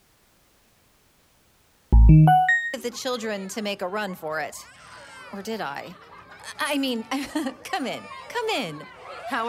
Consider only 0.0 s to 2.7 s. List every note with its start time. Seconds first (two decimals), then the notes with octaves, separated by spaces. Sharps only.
1.93 A1
2.09 D#3
2.27 F#5
2.49 A#6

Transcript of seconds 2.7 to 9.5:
of the children to make a run for it. Or did I? I mean, come in, come in. How